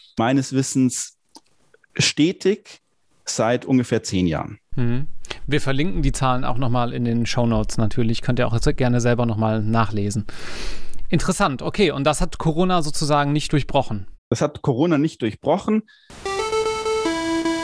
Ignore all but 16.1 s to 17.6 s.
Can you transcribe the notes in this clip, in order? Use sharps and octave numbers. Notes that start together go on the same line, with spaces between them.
G4
A4
A4
A4
A4
E4
E4